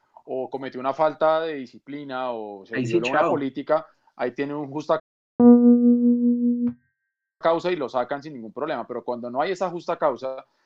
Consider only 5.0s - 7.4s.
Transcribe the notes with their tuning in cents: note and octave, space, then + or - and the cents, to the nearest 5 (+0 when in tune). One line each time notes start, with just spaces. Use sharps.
B3 -40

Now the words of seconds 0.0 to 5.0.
o cometió una falta de disciplina o se violó una política, ahí tiene una justa